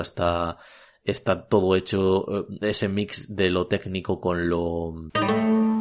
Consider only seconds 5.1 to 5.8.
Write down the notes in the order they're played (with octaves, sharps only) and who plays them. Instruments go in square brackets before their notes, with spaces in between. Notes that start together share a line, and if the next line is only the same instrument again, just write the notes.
[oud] D#4
G3
A3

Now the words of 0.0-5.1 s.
está, está todo hecho, eh, ese mix de lo técnico con lo,